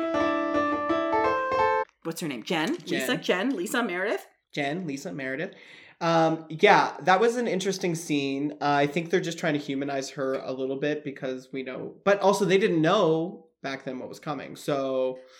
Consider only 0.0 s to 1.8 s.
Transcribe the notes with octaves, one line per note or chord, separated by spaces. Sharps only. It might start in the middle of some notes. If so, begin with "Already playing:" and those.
Already playing: E4
D4
E4
D4
D4
E4
A4
C5
C5
A4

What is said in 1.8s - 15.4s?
what's her name? Jen? Jen. Lisa? Jen? Lisa Meredith? Jen, Lisa Meredith. Um, yeah, that was an interesting scene. Uh, I think they're just trying to humanize her a little bit because we know, but also they didn't know back then what was coming. So